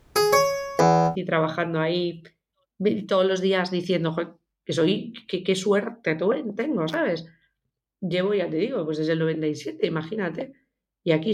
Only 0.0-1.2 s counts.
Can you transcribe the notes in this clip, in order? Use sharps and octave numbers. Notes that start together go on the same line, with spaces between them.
G#4
C#5
E2